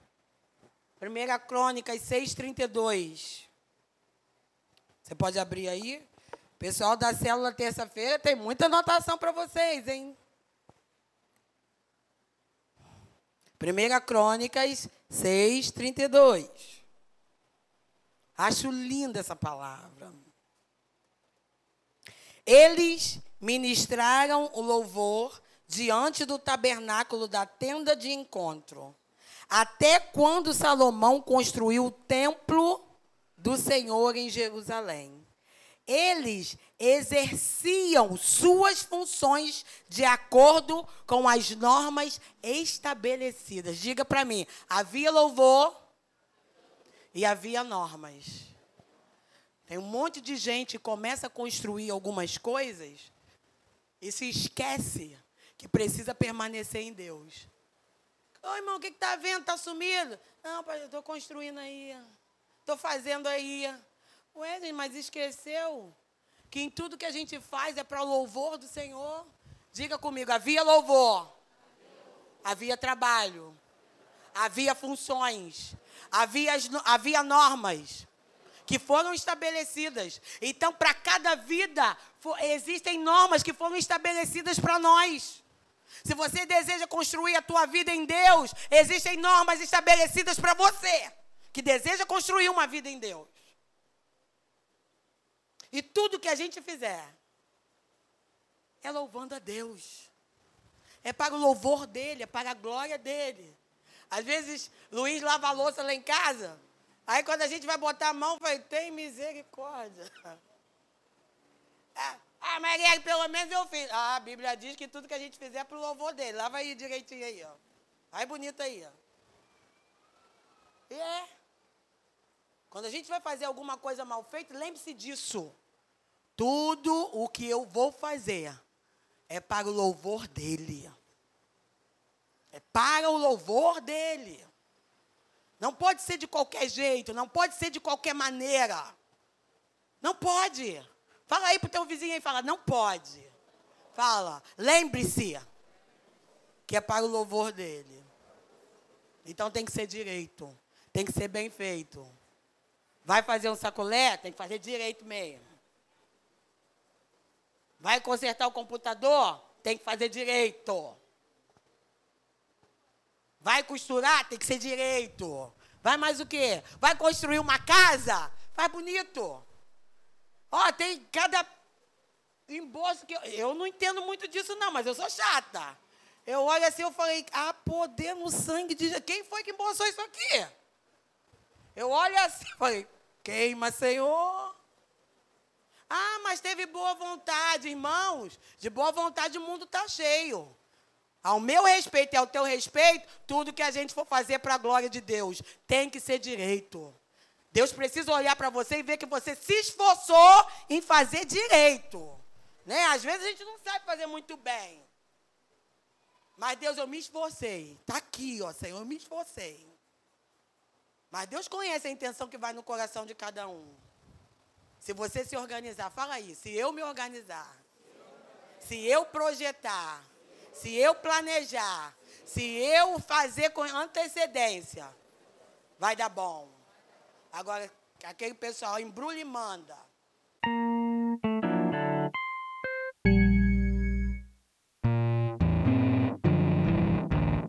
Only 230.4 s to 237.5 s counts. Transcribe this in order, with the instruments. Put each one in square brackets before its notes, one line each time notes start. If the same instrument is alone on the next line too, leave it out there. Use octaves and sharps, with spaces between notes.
[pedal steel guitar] A#3 A#5
A3
F3 F#3 A#3 D4 E4
D3 F#3 D4 E4 A4
C6
C5
[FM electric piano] A#1 G3 G#6 C#7
[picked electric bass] A#2
A1 E2
G2 A#2 C4
F#2 D3 F3
F1 A#1 G2 E3
A1 D2